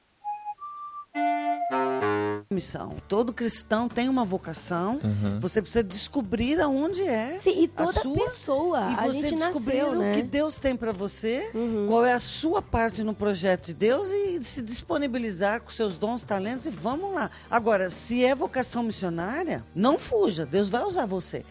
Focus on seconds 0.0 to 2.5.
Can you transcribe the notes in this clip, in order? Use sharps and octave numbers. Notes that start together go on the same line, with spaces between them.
G#5
D6
D4 F5
C3
G#2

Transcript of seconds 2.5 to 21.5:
missão, todo cristão tem uma vocação. Você precisa descobrir aonde é. Sim, e a toda sua, pessoa. E a você gente descobrir nasceu, o né? que Deus tem para você, qual é a sua parte no projeto de Deus e se disponibilizar com seus dons, talentos e vamos lá. Agora, se é vocação missionária, não fuja, Deus vai usar você.